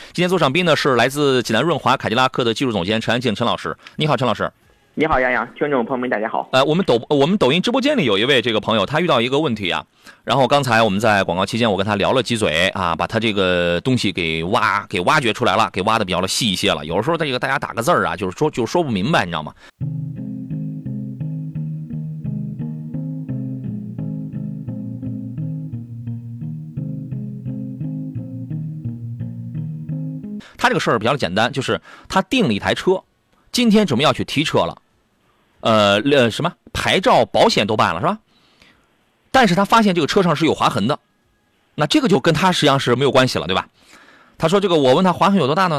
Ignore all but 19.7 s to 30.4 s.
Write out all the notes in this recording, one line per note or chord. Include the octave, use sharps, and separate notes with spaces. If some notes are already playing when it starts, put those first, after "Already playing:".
C3 D#3 C4
C3 F3 G#3 C4
D#3 G#3 C4
C3 G#3 C4
D#3 C4
D#3 A#3
D#3 A#3
C3 D#3 G#3
D#3 A#3
D#3 C4
C3 G#3 C4
A#2 F3 G#3
D#3 G#3 C4
C3 D#3 G#3 C4
A#2 F3 G#3 C4
A#2 G#3 C4
D#3 C4
A#2 A#3
A#2 A#3
D#3 A#3
C3 D#3 G#3 C4
C3 F3 G#3
C3 G#3 C4
D#3 G#3 C4
A#2 F3 C4
D#3 A#3
A#2 A#3
A#2 F3 A#3
D#3 A#3
D#3 C4
G#3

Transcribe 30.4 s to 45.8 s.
他这个事儿比较简单，就是他订了一台车，今天准备要去提车了，呃呃什么牌照、保险都办了是吧？但是他发现这个车上是有划痕的，那这个就跟他实际上是没有关系了，对吧？他说：“这个，我问他划痕有多大呢？